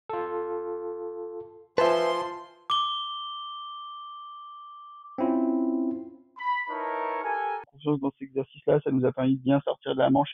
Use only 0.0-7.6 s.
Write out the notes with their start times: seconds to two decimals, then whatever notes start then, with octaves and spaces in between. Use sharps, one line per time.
0.09 F4 A4
1.78 F3 B4 C5 E5 G#5 A5 C6
2.70 D6 G7
5.18 C4 C#4 E4 F4
6.38 B5
6.70 D#4 E4 A#4 B4 C#5 A5
7.23 G4 A4 A#4 G#5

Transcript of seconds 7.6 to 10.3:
confiance dans cet exercice-là. Ça nous a permis de bien sortir de la manche